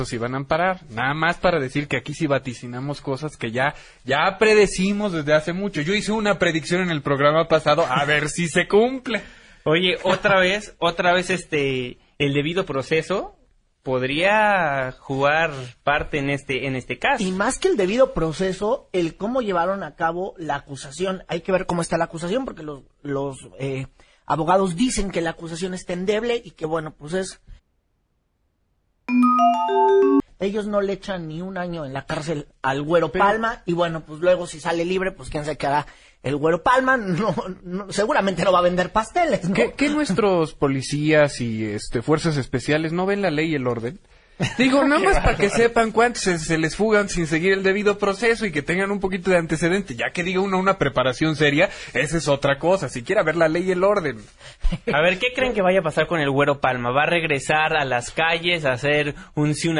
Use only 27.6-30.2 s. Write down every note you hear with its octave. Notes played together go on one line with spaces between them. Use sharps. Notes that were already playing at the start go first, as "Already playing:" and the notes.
B3
D#6
F5
A5
G4
G4
C#4